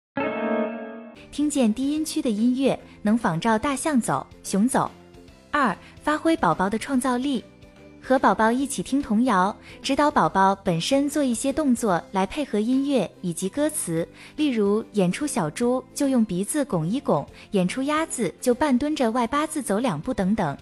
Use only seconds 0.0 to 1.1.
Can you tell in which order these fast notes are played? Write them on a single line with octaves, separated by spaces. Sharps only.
C#4 A4 D#4 A3 A#3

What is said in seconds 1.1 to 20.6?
听见低音区的音乐，能仿照大象走、熊走。二、发挥宝宝的创造力。和宝宝一起听童谣，指导宝宝本身做一些动作来配合音乐以及歌词。例如，演出小猪就用鼻子拱一拱，演出鸭子就半蹲着外八字走两步等等。